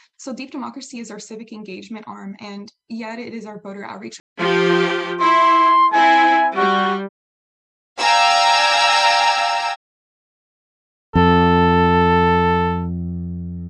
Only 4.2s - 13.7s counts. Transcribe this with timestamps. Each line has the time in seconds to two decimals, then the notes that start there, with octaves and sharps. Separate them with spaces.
4.39 F3 G4
5.20 E4 C6
5.93 C4 E4 G#5
6.57 G3 F#4
8.00 D5 F5 G5 G#5 A#5 E6
11.15 F2 A4